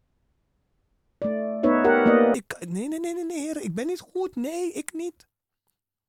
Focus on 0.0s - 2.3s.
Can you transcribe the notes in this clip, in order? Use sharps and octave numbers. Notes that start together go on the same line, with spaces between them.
A3 D5
B3 D#4 B4 C#5 E5
G4 A#4 F#5
A#3 B3 D5 D#5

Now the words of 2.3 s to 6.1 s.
Ik, nee, nee, nee, nee, nee, heer, ik ben niet goed. Nee, ik niet.